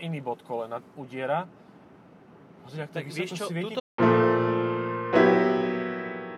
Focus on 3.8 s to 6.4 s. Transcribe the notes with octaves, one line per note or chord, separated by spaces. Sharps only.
A#2 F3 A3
F#3 B3 E4 G4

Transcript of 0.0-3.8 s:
iný bod kolena udiera. Pozri, ak Tak vysoko vieš čo, svieti, tuto